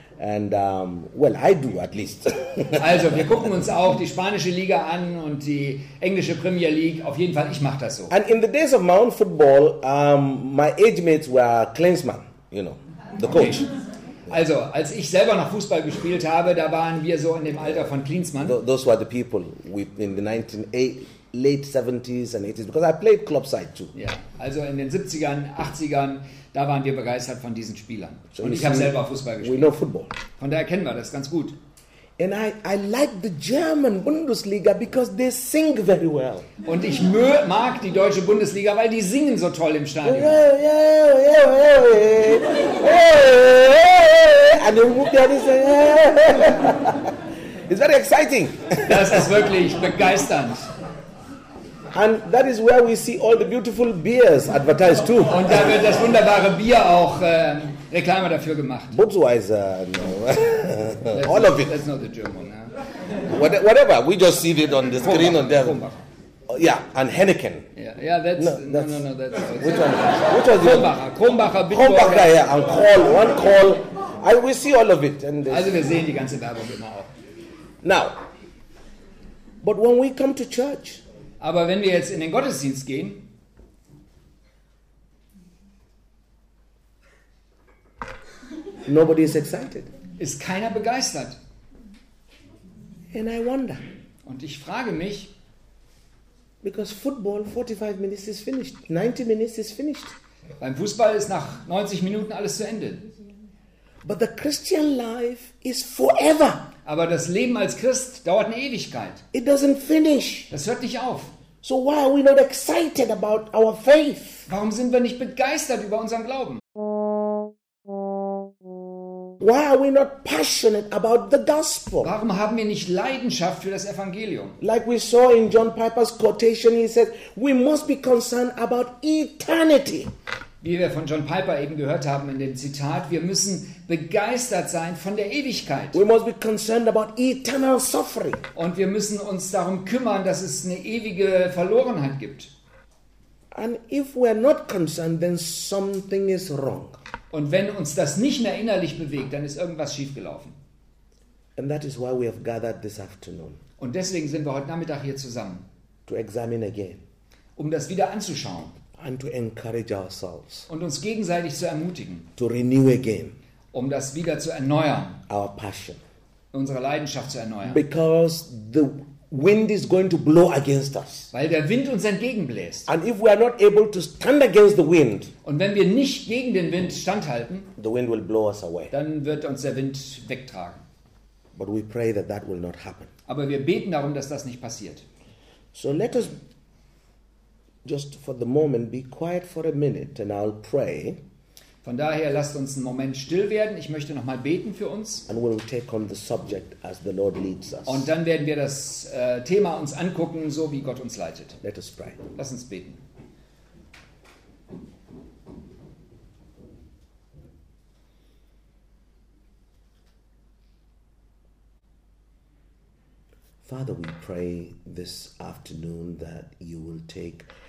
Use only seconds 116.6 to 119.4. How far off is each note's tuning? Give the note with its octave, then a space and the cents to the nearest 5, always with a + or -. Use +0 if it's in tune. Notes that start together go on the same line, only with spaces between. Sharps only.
G#3 +20
G3 +5
F#3 -15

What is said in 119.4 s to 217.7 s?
Why are we not passionate about the gospel? Warum haben wir nicht Leidenschaft für das Evangelium? Like we saw in John Piper's quotation, he said, We must be concerned about eternity. Wie wir von John Piper eben gehört haben in dem Zitat, wir müssen begeistert sein von der Ewigkeit. We must be concerned about eternal suffering. Und wir müssen uns darum kümmern, dass es eine ewige Verlorenheit gibt. And if we're not concerned, then something is wrong. Und wenn uns das nicht mehr innerlich bewegt, dann ist irgendwas schiefgelaufen. And that is why we have gathered this afternoon Und deswegen sind wir heute Nachmittag hier zusammen, to examine again um das wieder anzuschauen and to encourage ourselves, und uns gegenseitig zu ermutigen, to renew again um das wieder zu erneuern, our passion. unsere Leidenschaft zu erneuern. Because the wind is going to blow against us. Weil der Wind uns entgegenbläst. And if we are not able to stand against the wind, Und wenn wir nicht gegen den Wind standhalten, the wind will blow us away. dann wird uns der Wind wegtragen. But we pray that that will not happen. Aber wir beten darum, dass das nicht passiert. So let us just for the moment be quiet for a minute and I'll pray Von daher lasst uns einen Moment still werden. Ich möchte nochmal beten für uns. and we'll take on the subject as the Lord leads us. Und dann werden wir das äh, Thema uns angucken, so wie Gott uns leitet. Let us pray. Lass uns beten. Father, we pray this afternoon that you will take